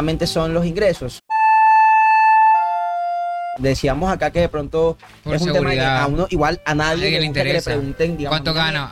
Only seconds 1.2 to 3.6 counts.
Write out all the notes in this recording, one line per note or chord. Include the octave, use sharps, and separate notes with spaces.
A5
F5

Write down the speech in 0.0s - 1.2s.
son los ingresos.